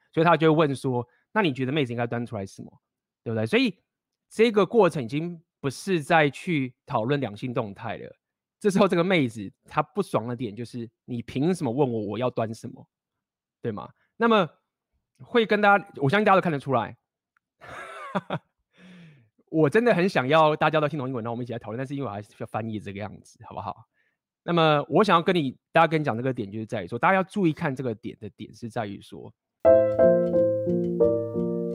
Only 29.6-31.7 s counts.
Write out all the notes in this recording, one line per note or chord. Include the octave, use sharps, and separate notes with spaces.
A2 C5 E5
F3 A#3 C5 E5
A2 C5
F3 A#3
A2 A#4 D5
F3 A#3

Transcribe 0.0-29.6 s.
所以他就会问说，那你觉得妹子应该端出来什么？对不对？所以这个过程已经不是在去讨论两性动态了。这时候这个妹子她不爽的点就是，你凭什么问我我要端什么，对吗？那么会跟大家，我相信大家都看得出来，我真的很想要大家都听懂英文，那我们一起来讨论。但是因为我还是要翻译这个样子，好不好？那么我想要跟你大家跟你讲这个点，就是在于说，大家要注意看这个点的点是在于说，